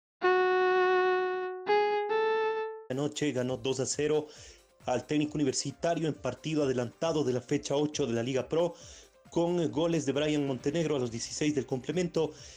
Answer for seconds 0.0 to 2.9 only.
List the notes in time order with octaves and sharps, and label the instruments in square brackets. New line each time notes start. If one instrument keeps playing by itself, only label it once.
[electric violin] F#4
G#4
A4